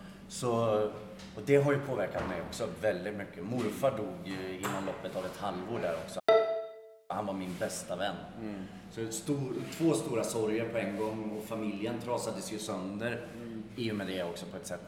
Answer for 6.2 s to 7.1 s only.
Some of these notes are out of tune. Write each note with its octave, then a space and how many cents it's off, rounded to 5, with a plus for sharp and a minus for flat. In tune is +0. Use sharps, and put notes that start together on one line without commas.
A4 +10 E5 +0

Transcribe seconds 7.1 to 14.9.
Han var min bästa vän. Så stor, två stora sorger på en gång och familjen trasades ju sönder i och med det också på ett sätt.